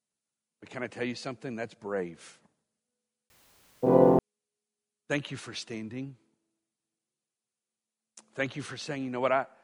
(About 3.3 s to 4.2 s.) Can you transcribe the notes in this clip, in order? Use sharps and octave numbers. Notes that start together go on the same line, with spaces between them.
D2 C3 F3 B4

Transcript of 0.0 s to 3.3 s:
But can I tell you something? That's brave.